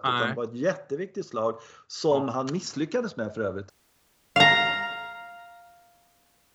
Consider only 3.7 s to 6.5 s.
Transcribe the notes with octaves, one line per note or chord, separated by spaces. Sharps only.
F5 A#5